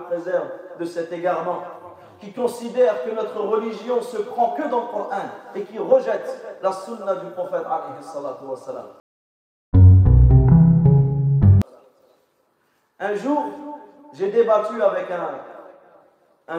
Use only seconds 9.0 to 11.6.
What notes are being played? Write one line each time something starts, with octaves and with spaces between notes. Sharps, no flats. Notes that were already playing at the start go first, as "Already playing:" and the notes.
F#2
B1
C3
E3
C#3
G2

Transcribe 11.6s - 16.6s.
Un jour, j'ai débattu avec un,